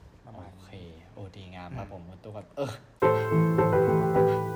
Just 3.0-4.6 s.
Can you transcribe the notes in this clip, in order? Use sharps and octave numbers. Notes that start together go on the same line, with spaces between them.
A2 A4 C5
E3 A3
A2 A4 C5
G4 B4
E3 A3 G4
G4
A2 G4 B4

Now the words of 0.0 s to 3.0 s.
ประมาณโอนี้เคโอ้ดีงามครับผมคุณตู้ครับ เออ